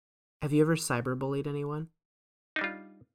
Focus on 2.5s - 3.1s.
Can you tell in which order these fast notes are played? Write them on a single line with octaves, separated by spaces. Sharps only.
D#4 D4 G3 F4